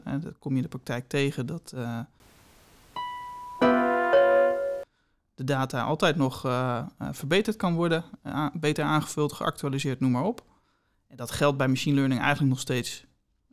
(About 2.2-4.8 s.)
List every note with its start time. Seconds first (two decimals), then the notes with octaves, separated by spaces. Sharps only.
2.96 B5
3.62 B3 F4 G4 B4 E5
4.13 C#5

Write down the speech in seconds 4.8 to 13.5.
de data altijd nog verbeterd kan worden, beter aangevuld, geactualiseerd, noem maar op. En dat geldt bij machine learning eigenlijk nog steeds